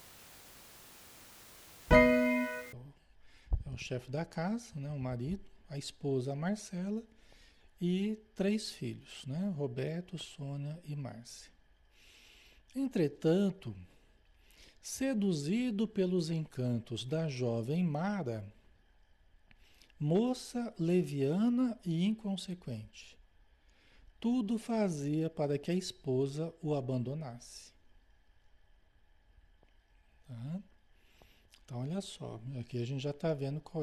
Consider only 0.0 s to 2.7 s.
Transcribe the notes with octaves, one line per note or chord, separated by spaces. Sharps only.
B3 B4 D#5 C7